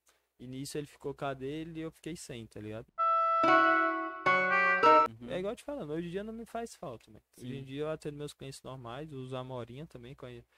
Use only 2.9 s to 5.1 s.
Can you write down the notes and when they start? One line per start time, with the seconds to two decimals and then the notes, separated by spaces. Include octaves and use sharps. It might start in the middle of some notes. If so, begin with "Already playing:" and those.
2.99 E5
3.43 E4 F#4
4.26 F#3 C#6
4.51 G4
4.83 D#4 A#4 E6